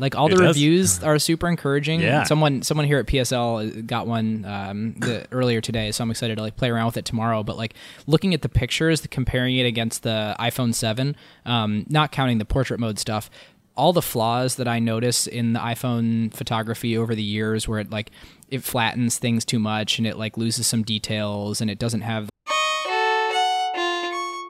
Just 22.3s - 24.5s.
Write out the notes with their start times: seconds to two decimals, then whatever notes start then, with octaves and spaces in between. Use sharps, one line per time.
22.48 D#5 C#6
22.87 F#4 A4
23.32 F#5
23.75 F4
24.11 C#6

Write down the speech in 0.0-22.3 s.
Like all the reviews are super encouraging. Yeah. Someone someone here at PSL got one um, the, earlier today, so I'm excited to like play around with it tomorrow. But like looking at the pictures, the, comparing it against the iPhone 7, um, not counting the portrait mode stuff. All the flaws that I notice in the iPhone photography over the years, where it like it flattens things too much and it like loses some details and it doesn't have